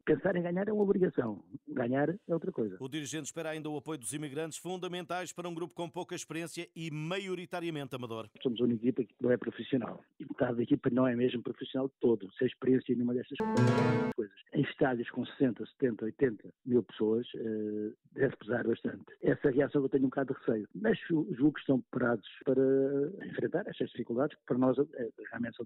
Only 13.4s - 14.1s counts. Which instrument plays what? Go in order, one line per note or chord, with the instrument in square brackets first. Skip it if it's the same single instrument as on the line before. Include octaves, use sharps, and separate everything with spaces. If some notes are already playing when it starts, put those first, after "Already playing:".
Already playing: [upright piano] A3
[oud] B2 [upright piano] B3
[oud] C#3
[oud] D#3 [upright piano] A3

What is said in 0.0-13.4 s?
Pensar em ganhar é uma obrigação. Ganhar é outra coisa. O dirigente espera ainda o apoio dos imigrantes, fundamentais para um grupo com pouca experiência e maioritariamente amador. Somos uma equipa que não é profissional. E metade da equipa não é mesmo profissional de todo, sem experiência em nenhuma destas